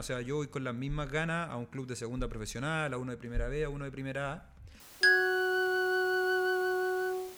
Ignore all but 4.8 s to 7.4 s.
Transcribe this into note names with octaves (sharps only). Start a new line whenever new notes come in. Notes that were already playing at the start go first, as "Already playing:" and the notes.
F#4 F#6 G#6